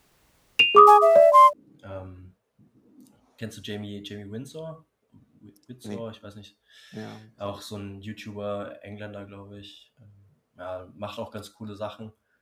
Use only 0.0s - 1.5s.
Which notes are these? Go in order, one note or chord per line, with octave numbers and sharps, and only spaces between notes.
D#7 F7
G#4 D6 D#6
G#5
E5
D5
C6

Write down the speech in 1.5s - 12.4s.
Ähm, kennst du Jamie, Jamie Windsor? Witzor, nee. ich weiß nicht. Ja. Auch so ein YouTuber, Engländer, glaube ich. Ähm, ja, macht auch ganz coole Sachen.